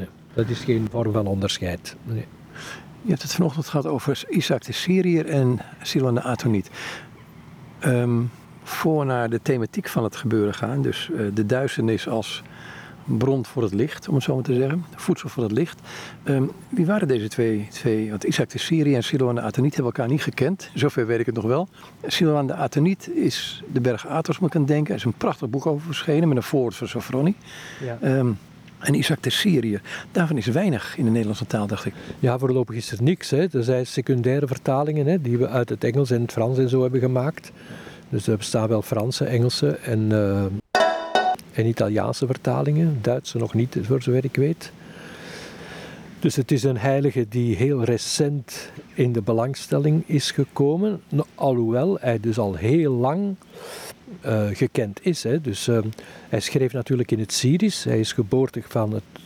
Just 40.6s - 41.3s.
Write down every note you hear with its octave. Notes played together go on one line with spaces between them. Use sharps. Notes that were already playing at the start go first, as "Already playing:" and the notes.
F#4
E4
F#4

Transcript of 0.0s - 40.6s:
Hè? Dat is geen vorm van onderscheid. Nee. Je hebt het vanochtend gehad over Isaac de Syriër en Silan de Atoniet. Um, voor naar de thematiek van het gebeuren gaan. Dus uh, de duisternis als bron voor het licht, om het zo maar te zeggen. Voedsel voor het licht. Um, wie waren deze twee, twee? Want Isaac de Syrië en Siloan de Ateniet hebben elkaar niet gekend. Zover weet ik het nog wel. Siloan de Ateniet is de berg Athos, moet ik aan denken. Er is een prachtig boek over verschenen met een voorwoord van Sofroni. Ja. Um, en Isaac de Syrië, daarvan is weinig in de Nederlandse taal, dacht ik. Ja, voorlopig is er niks. Hè. Er zijn secundaire vertalingen hè, die we uit het Engels en het Frans en zo hebben gemaakt. Dus er bestaan wel Franse, Engelse en, uh,